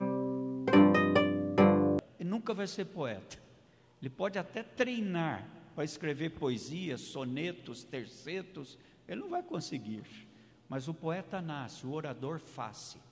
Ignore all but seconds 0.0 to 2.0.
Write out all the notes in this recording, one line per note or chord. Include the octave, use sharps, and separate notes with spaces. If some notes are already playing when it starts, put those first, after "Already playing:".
Already playing: C3 G3
C5
G2 F3 D5
D#5
D5
G2 D3 F3 D5